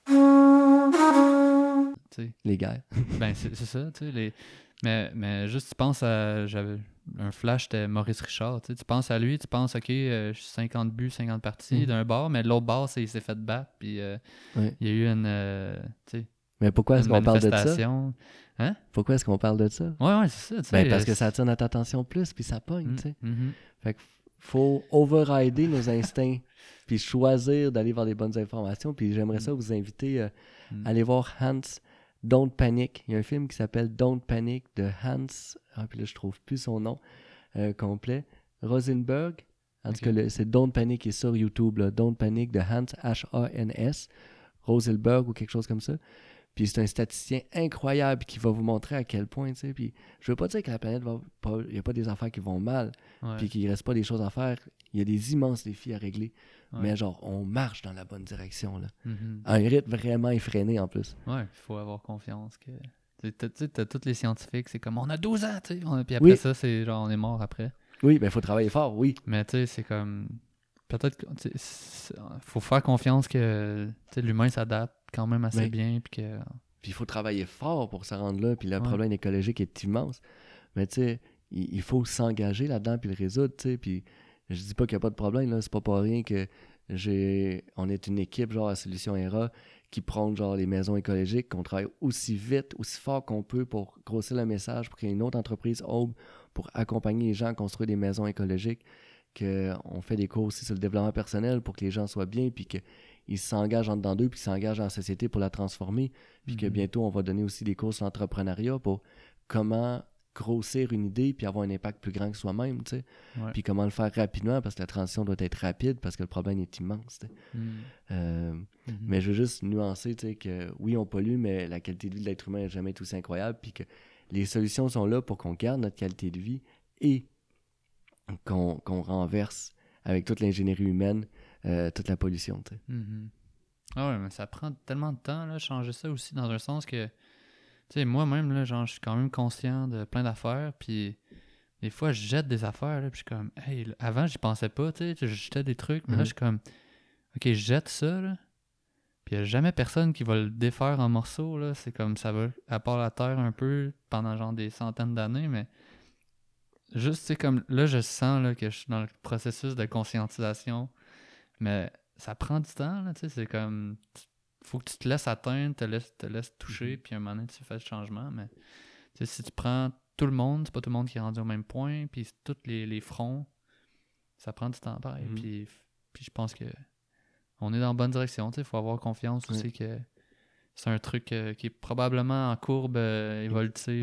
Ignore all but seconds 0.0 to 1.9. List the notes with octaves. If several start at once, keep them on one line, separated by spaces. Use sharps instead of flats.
C#4
F4
D#4
C#4